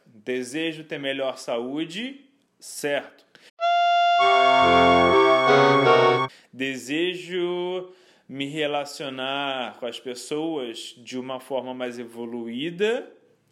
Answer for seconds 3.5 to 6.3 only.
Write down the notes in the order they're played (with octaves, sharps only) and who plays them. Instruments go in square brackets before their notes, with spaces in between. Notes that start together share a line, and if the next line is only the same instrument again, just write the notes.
[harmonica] F5
[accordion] C3 C#6
[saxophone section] F2
E4 G4
[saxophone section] C#3 [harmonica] B3
[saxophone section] B2 D3 A#4 [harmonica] F#4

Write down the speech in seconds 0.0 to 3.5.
Desejo ter melhor saúde, certo.